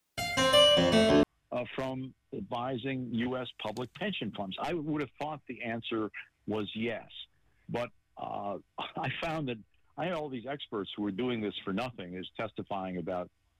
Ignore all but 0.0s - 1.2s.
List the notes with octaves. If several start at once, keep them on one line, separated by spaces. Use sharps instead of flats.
F5
C4
D5
F2
A3
D2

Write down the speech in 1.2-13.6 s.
uh, from advising U.S. public pension funds? I would have thought the answer was yes. But uh, I found that I had all these experts who were doing this for nothing, is testifying about